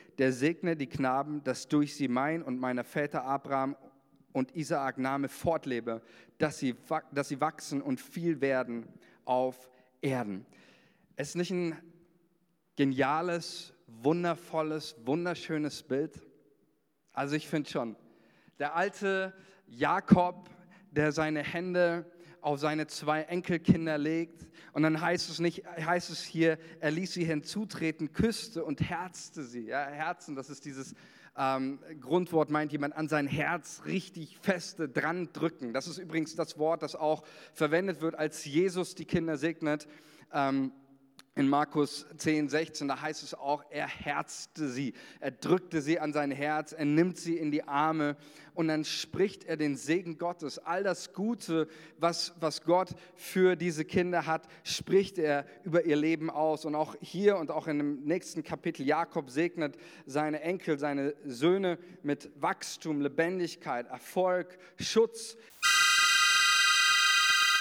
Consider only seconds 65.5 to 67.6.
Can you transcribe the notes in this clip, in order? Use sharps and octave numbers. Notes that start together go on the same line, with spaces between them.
D#6 F6 G6 B6